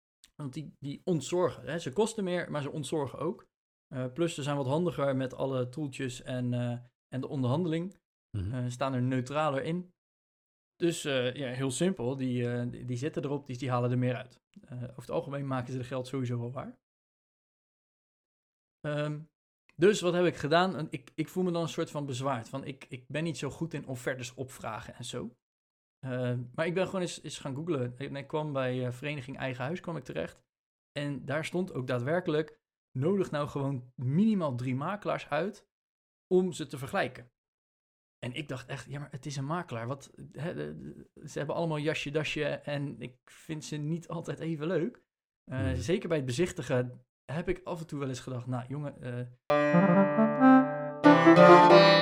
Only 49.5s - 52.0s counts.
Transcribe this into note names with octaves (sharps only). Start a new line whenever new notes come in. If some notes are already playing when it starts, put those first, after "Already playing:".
Already playing: D3
F3
G3
F3
G3
A3
C4
C3 E3 D4
E4
D3 F3
F4
A3
E3 G3 F4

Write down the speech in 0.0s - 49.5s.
Want die, die ontzorgen. Hè. Ze kosten meer, maar ze ontzorgen ook. Eh, plus, ze zijn wat handiger met alle toeltjes en, eh, en de onderhandeling. Eh, staan er neutraler in. Dus ja, heel simpel. Die, die, die zitten erop, die, die halen er meer uit. Over het algemeen maken ze de geld sowieso wel waar. Ehm, dus wat heb ik gedaan? Ik, ik voel me dan een soort van bezwaard. Van ik, ik ben niet zo goed in offertes opvragen en zo. Ehm, maar ik ben gewoon eens, eens gaan googlen. En ik kwam bij Vereniging Eigen Huis kwam ik terecht. En daar stond ook daadwerkelijk... nodig nou gewoon minimaal drie makelaars uit... om ze te vergelijken. En ik dacht echt, ja, maar het is een makelaar. Wat, ze hebben allemaal jasje, dasje en ik vind ze niet altijd even leuk. Eh, Hmm. Zeker bij het bezichtigen heb ik af en toe wel eens gedacht, nou jongen, eh,